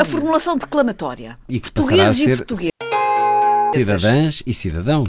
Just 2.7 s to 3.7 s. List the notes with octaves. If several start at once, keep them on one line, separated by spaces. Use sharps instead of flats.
A#4
A#2 G#4 C5
A#2
A#2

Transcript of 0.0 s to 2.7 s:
A formulação declamatória. E que portugueses a ser e portuguesas.